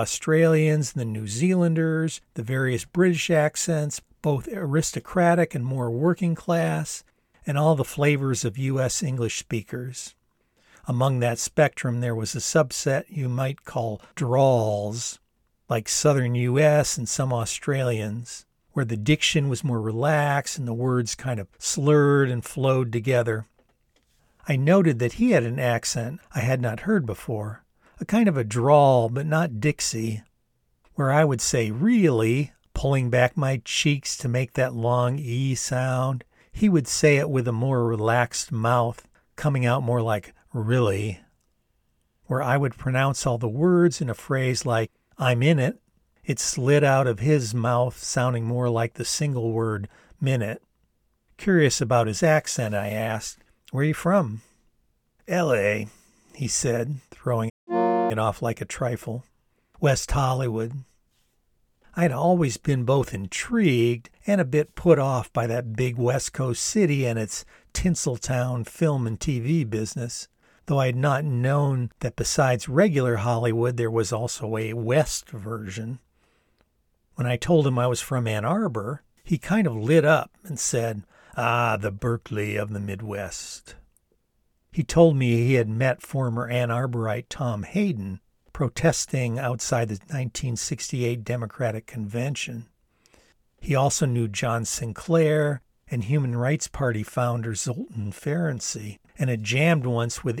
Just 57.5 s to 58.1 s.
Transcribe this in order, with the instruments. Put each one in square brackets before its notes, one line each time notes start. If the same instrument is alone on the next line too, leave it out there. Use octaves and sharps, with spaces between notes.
[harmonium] F#3 A#3 F4